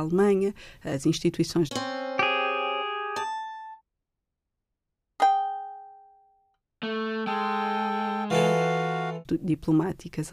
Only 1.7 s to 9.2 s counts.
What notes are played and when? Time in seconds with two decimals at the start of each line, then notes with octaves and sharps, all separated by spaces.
1.71 C4 C#4
2.19 G4 G#4
3.16 A5
5.20 G#4 G5
6.83 A3
7.27 G#3 A4 G5
8.30 E3 F4 F#4 A4 F5